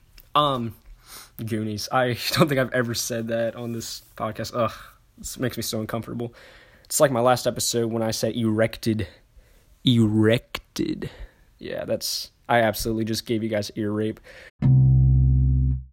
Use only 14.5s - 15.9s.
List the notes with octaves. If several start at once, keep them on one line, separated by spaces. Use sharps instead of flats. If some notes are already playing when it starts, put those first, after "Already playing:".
C2 B3